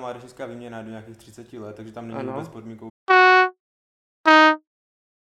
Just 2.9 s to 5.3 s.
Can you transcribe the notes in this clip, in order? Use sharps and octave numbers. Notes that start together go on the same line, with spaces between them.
F#4
D#4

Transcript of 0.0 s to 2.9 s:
mládežnická výměna do nějakých 30 let, takže tam není ano. vůbec podmínkou